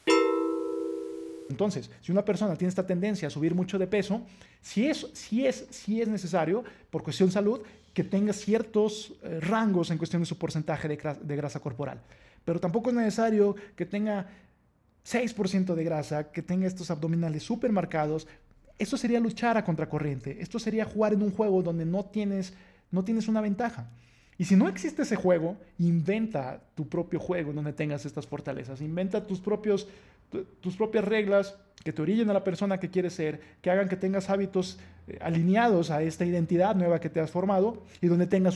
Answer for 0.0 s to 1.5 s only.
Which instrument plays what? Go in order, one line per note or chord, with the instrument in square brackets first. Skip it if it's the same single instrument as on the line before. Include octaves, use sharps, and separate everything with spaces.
[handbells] E4 G4 A#4 B4 B5 E6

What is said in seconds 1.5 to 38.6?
Entonces, si una persona tiene esta tendencia a subir mucho de peso, si es, si es, si es necesario, por cuestión de salud, que tenga ciertos eh, rangos en cuestión de su porcentaje de, grasa corporal. Pero tampoco es necesario que tenga 6% de grasa, que tenga estos abdominales súper marcados. Esto sería luchar a contracorriente. Esto sería jugar en un juego donde no tienes, no tienes una ventaja. Y si no existe ese juego, inventa tu propio juego donde tengas estas fortalezas. Inventa tus, propios, tus propias reglas que te orillen a la persona que quieres ser, que hagan que tengas hábitos eh, alineados a esta identidad nueva que te has formado y donde tengas